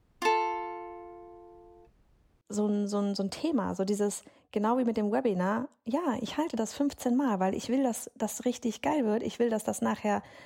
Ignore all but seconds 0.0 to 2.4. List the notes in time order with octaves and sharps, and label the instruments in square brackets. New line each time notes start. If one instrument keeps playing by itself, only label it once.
[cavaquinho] F4 A4